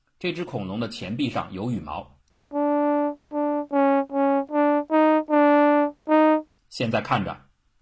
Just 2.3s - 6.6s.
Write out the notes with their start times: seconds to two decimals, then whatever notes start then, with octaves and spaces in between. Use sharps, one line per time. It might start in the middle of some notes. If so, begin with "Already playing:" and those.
2.54 D4
3.33 D4
3.72 C#4
4.12 C#4
4.51 D4
4.91 D#4
5.30 D4
6.09 D#4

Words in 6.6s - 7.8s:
现在看着。”